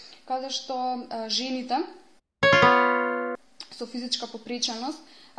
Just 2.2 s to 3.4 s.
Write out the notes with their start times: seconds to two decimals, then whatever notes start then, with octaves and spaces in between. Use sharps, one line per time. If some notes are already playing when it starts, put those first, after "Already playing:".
2.43 C#5
2.52 F4
2.62 B3